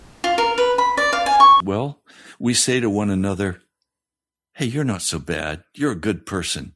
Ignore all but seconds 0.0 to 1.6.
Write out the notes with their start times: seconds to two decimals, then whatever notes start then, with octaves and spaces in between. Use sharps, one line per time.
0.24 F4
0.38 A#4
0.58 B4
0.78 B5
0.97 D5
1.13 F5
1.26 G#5
1.40 C#6